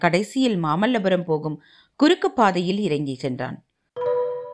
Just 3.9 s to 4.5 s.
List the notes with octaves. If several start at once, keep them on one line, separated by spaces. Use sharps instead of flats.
B4 D5 B5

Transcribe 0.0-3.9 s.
கடைசியில் மாமல்லபுரம் போகும் குறுக்கு பாதையில் இறங்கி சென்றான்.